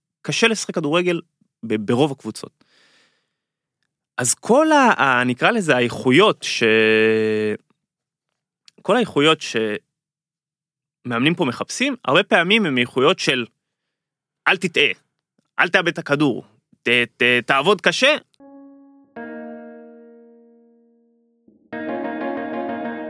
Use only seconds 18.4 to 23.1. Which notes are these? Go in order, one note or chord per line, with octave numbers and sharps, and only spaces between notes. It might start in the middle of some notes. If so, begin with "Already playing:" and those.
Already playing: C#4
A#3 D#4
A#3 D#4
C#4 F4
A#3 D#4
C#4 F4
A#3 D#4
C#4 F4
A#3 D#4
A#3 D#4